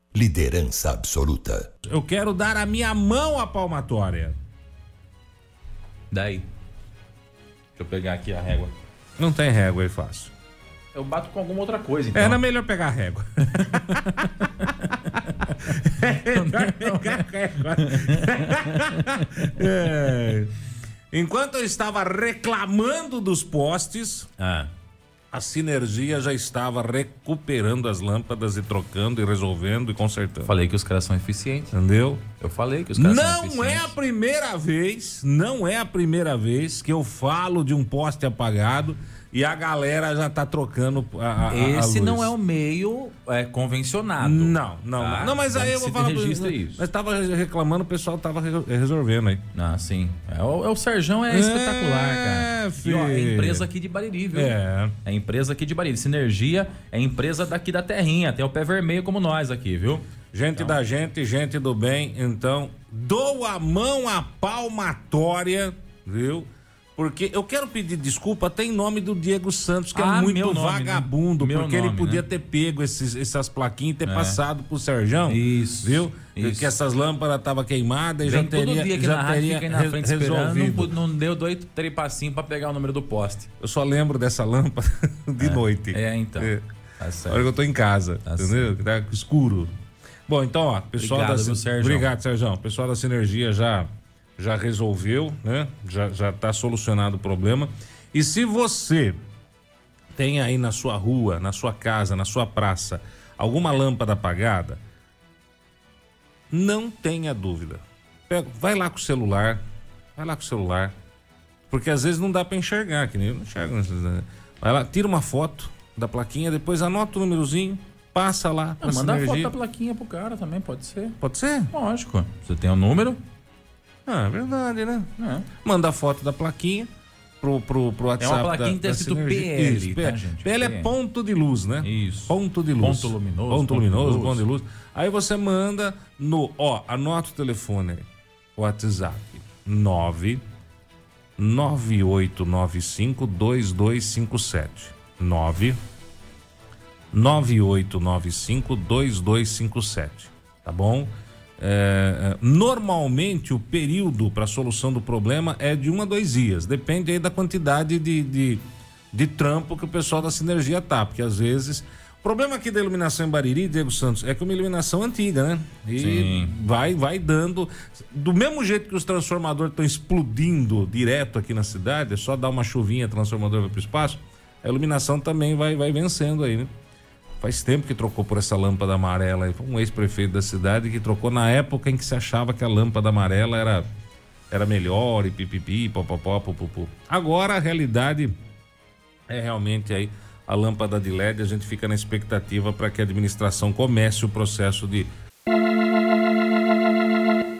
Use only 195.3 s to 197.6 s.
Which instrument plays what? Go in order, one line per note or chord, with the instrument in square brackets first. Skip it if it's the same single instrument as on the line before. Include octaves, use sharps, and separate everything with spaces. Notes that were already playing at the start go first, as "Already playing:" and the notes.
[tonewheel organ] A3 F4 E5 F5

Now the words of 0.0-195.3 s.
Liderança absoluta. Eu quero dar a minha mão à palmatória. Daí. Deixa eu pegar aqui a régua. Não tem régua aí fácil. Eu bato com alguma outra coisa, então. É, é melhor pegar a régua. é melhor pegar a régua. é. Enquanto eu estava reclamando dos postes, ah. A sinergia já estava recuperando as lâmpadas e trocando e resolvendo e consertando. Falei que os caras são eficientes. Entendeu? Eu falei que os caras são Não eficientes. é a primeira vez, não é a primeira vez que eu falo de um poste apagado e a galera já tá trocando a, a- a Esse luz. não é o meio é, convencionado. Não, não. Tá? Não, mas aí eu vou falar. registra isso. Mas tava reclamando, o pessoal tava re- resolvendo aí. Ah, sim. É, o, é o Serjão é, espetacular, cara. E, ó, é filho. empresa aqui de Bariri, viu? É. É empresa aqui de Bariri. Sinergia é empresa daqui da terrinha. Tem o pé vermelho como nós aqui, viu? Gente da gente, gente do bem, então, dou a mão à palmatória, viu? Porque eu quero pedir desculpa até em nome do Diego Santos, que Ah, é muito nome, né? vagabundo, Meu porque ele nome, podia né? ter pego esses, essas plaquinhas e ter É. passado pro Serjão. Isso, Viu? isso. Que essas lâmpadas estavam queimadas e já teria, já teria re- frente. Não, resolvido. pu- não deu dois trepassinhos pra pegar o número do poste. Eu só lembro dessa lâmpada de noite. É, então. É. Tá certo. hora que eu tô em casa, Tá entendeu? Que tá escuro. Bom, então, ó, pessoal Obrigado, da Sérgio? Obrigado, Sérgio. Pessoal da Sinergia já já resolveu, né? Já já tá solucionado o problema. E se você tem aí na sua rua, na sua casa, na sua praça, alguma lâmpada apagada, não tenha dúvida. Pega- vai lá com o celular, vai lá com o celular, porque às vezes não dá para enxergar, que nem eu não enxergo. né? Vai lá, tira uma foto da plaquinha, depois anota o númerozinho, passa lá. Pra manda a foto da plaquinha pro cara também, pode ser. Pode ser? Lógico. Você tem o número? Ah, é verdade, né? É. Manda a foto da plaquinha pro, pro, pro WhatsApp. plaquinha da- que tá da escrito. PL, Isso, tá, PL. gente? PL é ponto de luz, né? Isso. Ponto de luz. Ponto luminoso, Ponto ponto luminoso, ponto de luz. Aí você manda no. Ó, anota o telefone. WhatsApp. 9 9895 2257. 9 9895 2257. Tá bom? É, é, normalmente o período para solução do problema é de um a dois dias. Depende aí da quantidade de, de, de trampo que o pessoal da sinergia tá. Porque às vezes. O problema aqui da iluminação em Bariri, Diego Santos, é que é uma iluminação antiga, né? E Sim. vai vai dando. Do mesmo jeito que os transformadores estão explodindo direto aqui na cidade, é só dar uma chuvinha, o transformador vai pro espaço, a iluminação também vai, vai vencendo aí, né? Faz tempo que trocou por essa lâmpada amarela. Foi um ex-prefeito da cidade que trocou na época em que se achava que a lâmpada amarela era, era melhor e pipipi, popopó, pupupu. Agora a realidade é realmente aí a lâmpada de LED. A gente fica na expectativa para que a administração comece o processo de,